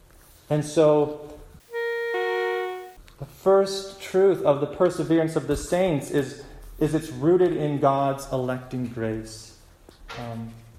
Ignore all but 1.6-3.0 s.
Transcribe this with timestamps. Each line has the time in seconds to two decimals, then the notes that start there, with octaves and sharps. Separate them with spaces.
1.71 A#4
2.14 F#4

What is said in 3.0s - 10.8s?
the first truth of the perseverance of the saints is, is it's rooted in God's electing grace. Um,